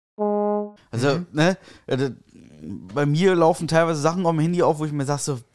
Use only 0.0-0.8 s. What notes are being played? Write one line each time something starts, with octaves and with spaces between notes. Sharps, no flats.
G#3